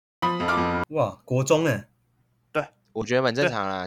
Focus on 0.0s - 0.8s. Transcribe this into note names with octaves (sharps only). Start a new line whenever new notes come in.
F3 B5 D#6
F2
D6 F6
F2